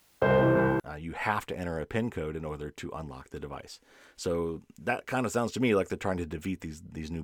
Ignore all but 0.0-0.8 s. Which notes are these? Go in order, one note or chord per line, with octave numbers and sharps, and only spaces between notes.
C2 C5
C3 E3
C2